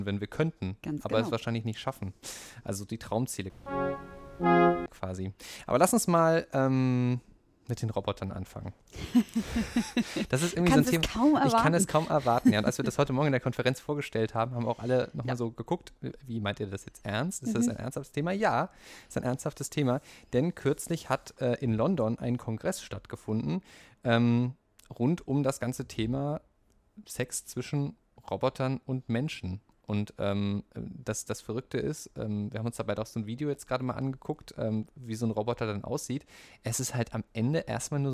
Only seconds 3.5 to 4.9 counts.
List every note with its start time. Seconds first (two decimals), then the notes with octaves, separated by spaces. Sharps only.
3.67 C#3 F#3 C#4
4.41 F3 C4 F4 G#4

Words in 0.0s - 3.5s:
wenn wir könnten. Ganz aber genau. es wahrscheinlich nicht schaffen. Also die Traumziele